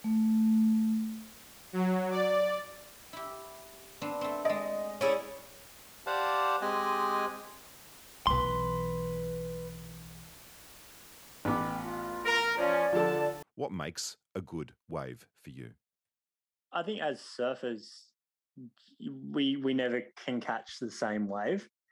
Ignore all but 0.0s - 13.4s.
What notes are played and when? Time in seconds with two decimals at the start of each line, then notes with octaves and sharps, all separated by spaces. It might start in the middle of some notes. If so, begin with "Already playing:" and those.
0.04 A3
1.73 F#3
2.11 D5
3.13 E4 G4
4.01 B3 C4 D4
4.21 A3 C4
4.45 G#3 D5 D#5
5.01 C#4 E4 G#4 D5
6.07 G4 C5 D5 F5 F#5 A5
6.62 G#3 C4 G4 D#5 G#5 F#6
8.27 B1 E3 B4 C6
11.45 A1 B3 G5 D6
11.82 F4
12.25 A#4
12.57 F3 C#4 D5
12.93 D3 F3 A4 A5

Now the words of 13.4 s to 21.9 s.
What makes a good wave for you? I think as surfers, we we never can catch the same wave,